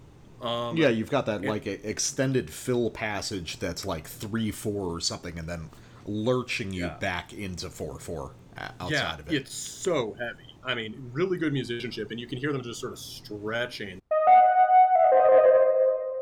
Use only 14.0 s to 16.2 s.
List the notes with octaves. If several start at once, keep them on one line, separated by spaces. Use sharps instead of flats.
D#5
F#5
E5
D#5
C5
D#5
C5
D#5
C5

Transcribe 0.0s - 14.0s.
Yeah, you've got that like a extended fill passage that's like three four or something, and then lurching you Yeah. back into four four outside yeah, of it. it's so heavy. I mean, really good musicianship, and you can hear them just sort of stretching.